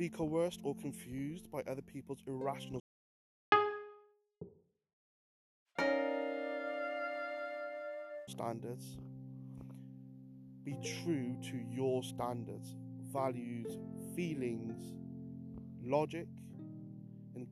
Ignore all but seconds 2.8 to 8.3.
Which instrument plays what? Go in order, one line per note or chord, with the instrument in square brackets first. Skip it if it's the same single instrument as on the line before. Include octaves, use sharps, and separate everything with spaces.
[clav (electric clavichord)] G#4
[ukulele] C#4 A#4 [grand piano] D#4 [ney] D5 [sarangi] F5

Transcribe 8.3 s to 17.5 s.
standards. Be true to your standards, values, feelings, logic, and